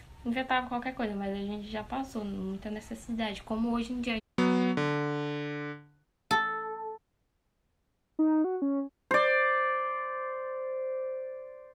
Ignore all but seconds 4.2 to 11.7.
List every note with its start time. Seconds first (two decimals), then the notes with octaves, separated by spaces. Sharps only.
4.38 F#3 B3
4.77 D3
6.31 A4
8.19 D#4
8.44 F#4
8.62 C#4
9.11 C5 D5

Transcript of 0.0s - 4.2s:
inventava qualquer coisa, mas a gente já passou muita necessidade, como hoje em dia a